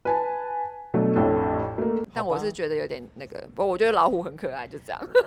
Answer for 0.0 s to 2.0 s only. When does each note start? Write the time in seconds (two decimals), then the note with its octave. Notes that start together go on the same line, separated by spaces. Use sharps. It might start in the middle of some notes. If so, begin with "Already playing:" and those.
0.05 B4 G#5 A5
0.94 B2 F#3 A3 D4
1.16 A1 F2 A2 E3 D4 A4
1.78 A3 A#3